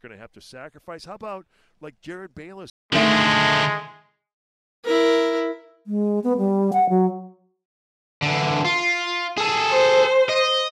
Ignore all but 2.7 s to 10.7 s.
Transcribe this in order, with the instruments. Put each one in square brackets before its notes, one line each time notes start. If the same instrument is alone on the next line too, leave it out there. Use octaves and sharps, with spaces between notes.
[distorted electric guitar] D3 F3 [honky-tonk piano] D#3 A3 [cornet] G#3
[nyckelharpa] E4 A#4
[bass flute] G#3
B3
G3
F#5
F#3
[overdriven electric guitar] D3 E3
F4
G#4 A4
[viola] C5
[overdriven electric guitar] D#5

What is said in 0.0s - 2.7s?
going to have to sacrifice. How about like Jerryd Bayless?